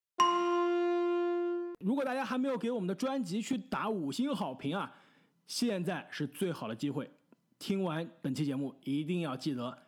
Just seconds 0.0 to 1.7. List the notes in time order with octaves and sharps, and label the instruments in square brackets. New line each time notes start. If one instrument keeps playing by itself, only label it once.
[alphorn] F4 [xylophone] C6